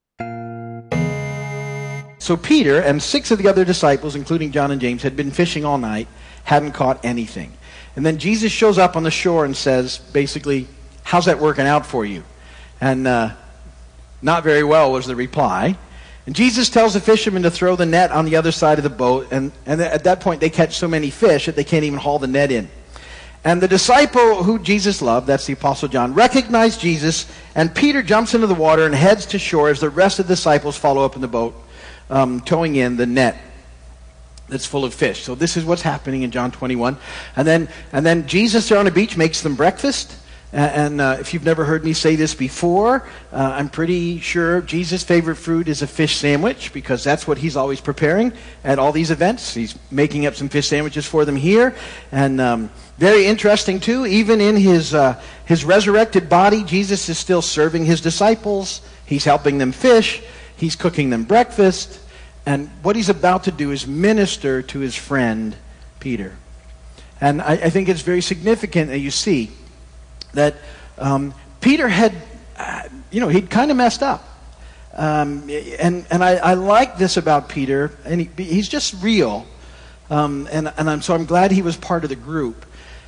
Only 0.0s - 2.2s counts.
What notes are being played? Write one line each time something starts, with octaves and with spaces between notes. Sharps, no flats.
A#2 F5
E2 C#3 G#3 C7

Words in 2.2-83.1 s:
So Peter and six of the other disciples, including John and James, had been fishing all night, hadn't caught anything. And then Jesus shows up on the shore and says, basically, how's that working out for you? And uh, not very well was the reply. And Jesus tells the fishermen to throw the net on the other side of the boat. And, and at that point, they catch so many fish that they can't even haul the net in. And the disciple who Jesus loved, that's the Apostle John, recognized Jesus. And Peter jumps into the water and heads to shore as the rest of the disciples follow up in the boat, um, towing in the net that's full of fish. So this is what's happening in John 21. And then, and then Jesus there on the beach makes them breakfast. And uh, if you've never heard me say this before, uh, I'm pretty sure Jesus' favorite food is a fish sandwich because that's what he's always preparing at all these events. He's making up some fish sandwiches for them here. And um, very interesting, too, even in his, uh, his resurrected body, Jesus is still serving his disciples. He's helping them fish, he's cooking them breakfast. And what he's about to do is minister to his friend Peter. And I, I think it's very significant that you see that um, Peter had, uh, you know, he'd kind of messed up. Um, and and I, I, like this about Peter, and he, he's just real. Um, and and I'm, so I'm glad he was part of the group.